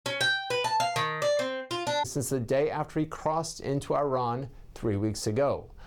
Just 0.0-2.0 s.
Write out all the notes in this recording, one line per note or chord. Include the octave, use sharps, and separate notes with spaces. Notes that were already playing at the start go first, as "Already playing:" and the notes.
C#4
G5
B4
A5
F5
D#3
D5
C4
F4
D4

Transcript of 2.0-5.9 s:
since the day after he crossed into Iran three weeks ago.